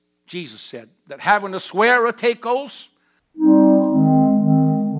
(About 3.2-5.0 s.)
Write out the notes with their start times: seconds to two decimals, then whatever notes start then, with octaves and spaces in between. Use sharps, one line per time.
3.38 G3 C4 D#4
3.87 D#3 G#3 C4
4.36 D#3 G#3 C4
4.84 D3